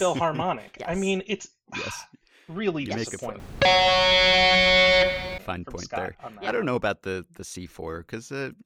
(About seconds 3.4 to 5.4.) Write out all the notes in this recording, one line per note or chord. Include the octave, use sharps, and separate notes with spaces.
C#5 F#5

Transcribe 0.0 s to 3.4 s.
Philharmonic. I Yes. mean, it's yes. Really You make a disappointing.